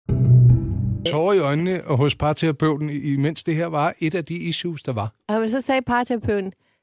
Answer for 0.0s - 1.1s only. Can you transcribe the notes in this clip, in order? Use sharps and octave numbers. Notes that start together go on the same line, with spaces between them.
C3
B2
E4
G2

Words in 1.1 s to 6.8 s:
tårer i øjnene og hos parterapeuten, imens det her var et af de issues, der var? Og så sagde parterapeuten,